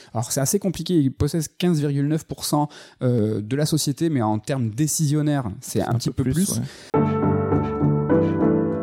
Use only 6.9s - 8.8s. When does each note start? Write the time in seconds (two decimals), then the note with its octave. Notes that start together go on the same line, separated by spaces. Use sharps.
6.94 G2 D3 A3 A4
7.22 G2 D3 A3
7.51 D2 D3 A3 A4
7.80 D2 D3 A3
8.09 G2 E3 A3 D4 B4
8.39 G2 E3 A3 D4